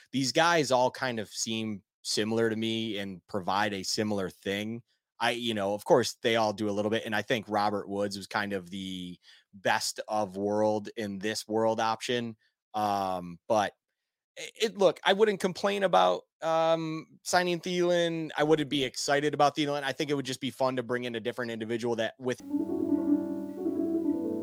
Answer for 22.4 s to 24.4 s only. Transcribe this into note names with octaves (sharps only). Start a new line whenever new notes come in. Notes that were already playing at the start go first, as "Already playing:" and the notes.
Already playing: C#4
D4
E4
F#4
E4
D4
C#4
D4
F#4
E4
E4
F#4
E4
D4
B3
A3